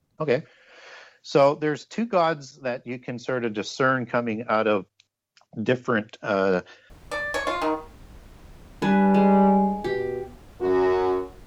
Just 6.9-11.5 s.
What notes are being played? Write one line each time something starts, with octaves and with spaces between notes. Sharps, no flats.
D5
C#5
F4
D#3
G3 D4 B4 G#5
G#3
B2 G4
F#2 F#4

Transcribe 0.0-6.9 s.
Okay. So there's two gods that you can sort of discern coming out of different uh,